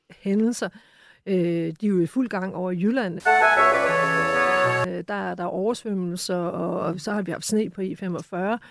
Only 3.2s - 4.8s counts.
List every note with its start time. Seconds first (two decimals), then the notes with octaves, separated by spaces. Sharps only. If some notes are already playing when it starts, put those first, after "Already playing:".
3.26 A3 F#5 A5
3.41 B2 E5 G#5
3.56 C#2 C#5 E5
3.71 C#2 B4 D5
3.86 E3 A4 C#5
4.03 C#3
4.17 E2
4.33 B3
4.48 F#3
4.62 B2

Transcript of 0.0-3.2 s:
hændelser. Øh, de er jo i fuld gang over i Jylland.